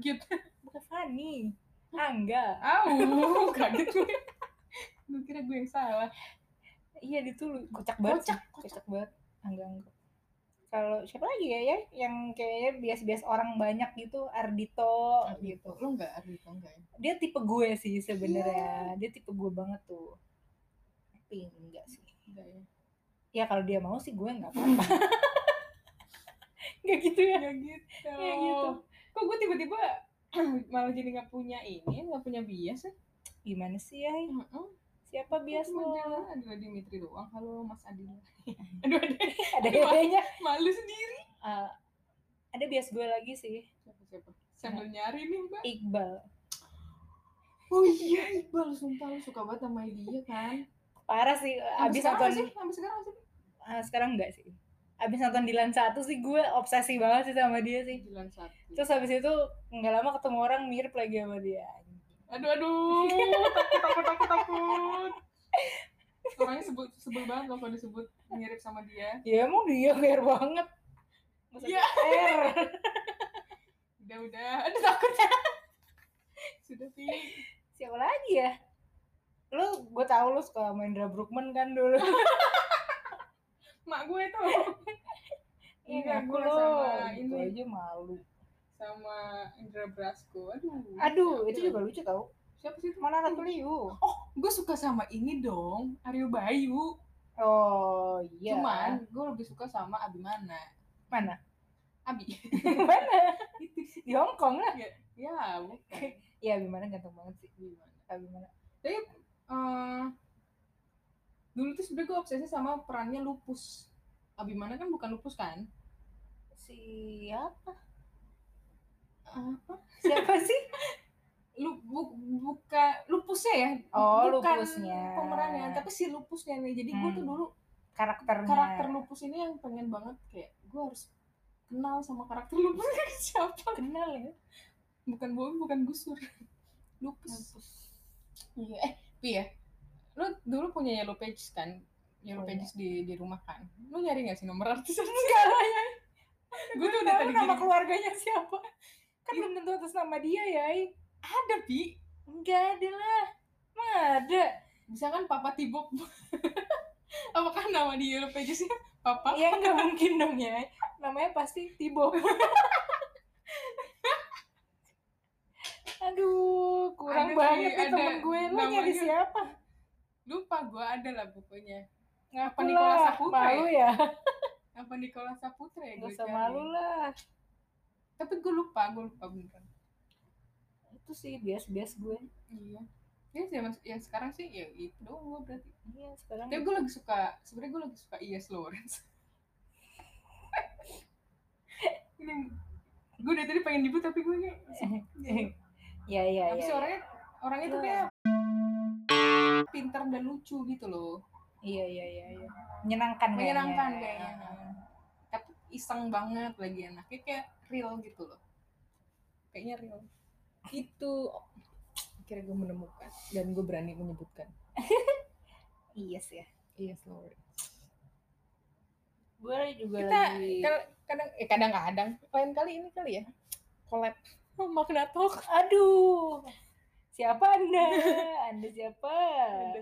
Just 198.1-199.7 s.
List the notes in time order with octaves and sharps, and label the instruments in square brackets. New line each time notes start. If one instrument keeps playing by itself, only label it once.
[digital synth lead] A3
[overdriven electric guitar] D3 [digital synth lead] C#6